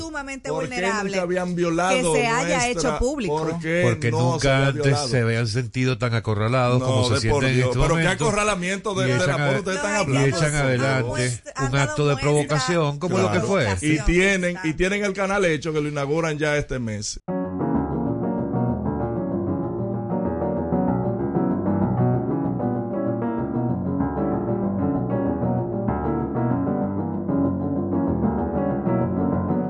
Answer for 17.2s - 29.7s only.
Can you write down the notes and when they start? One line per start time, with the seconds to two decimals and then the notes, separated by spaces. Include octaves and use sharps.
17.28 F#3 C#4
17.44 F#2
17.59 C#3 E3 A#3
17.74 D2
17.90 C#3 E3 A#3
18.06 A#2
18.22 F#3 A#3 D4
18.37 C#2
18.53 B2 F#3 A#3
18.69 E1
18.85 D2 D3
19.00 A#2
19.15 F#3 C#4 E4
19.31 G1
19.47 F#2 C#3 E3
19.62 A#1
19.78 A#2 G3
19.94 A#2
20.10 F#3 A#3 D4
20.25 E2
20.41 D3 F#3 A#3 D4
20.56 E2
20.72 C#3 F#3 B3
20.88 B1
21.03 A#2 G3
21.19 C#2
21.34 C#3 F#3 B3 E4
21.50 G1
21.66 G2 E3 G3 A#3
21.81 B1
21.97 B2 F#3
22.13 C#2
22.28 C#3 E3
22.44 B1
22.59 A#2 G3 B3
22.75 A#2
22.91 G3 C#4 E4
23.06 A#2
23.22 A#3 E4
23.37 C#2
23.53 B2 A#3 E4
23.69 F#1
23.85 F#2 C#3
24.00 D2
24.16 D3 G3 C#4 E4
24.32 A#1
24.47 A#2 G3
24.63 G1
24.78 F#2 D3
24.94 B1
25.10 A#2 G3 A#3 C#4
25.25 E2
25.41 B2 F#3 A#3
25.56 A#1
25.72 A#2 G3
25.88 D2
26.03 D3 A#3 E4
26.19 C#2
26.35 B2 A#3 E4
26.50 F#2
26.66 D3 G3 B3
26.81 G2
26.97 E3 A#3
27.13 G1
27.28 F#2 C#3 E3 G3
27.44 F#1
27.59 F#2 D3
27.75 G1
27.91 F#2 E3 A#3 C#4
28.07 E1
28.23 D2 D3 G3 A#3
28.38 E2
28.53 D3 G3 C#4
28.69 C#2
28.85 B2 F#3 A#3 E4
29.00 F#1
29.16 F#2 D3 A#3
29.32 F#1
29.47 D3 F#3 B3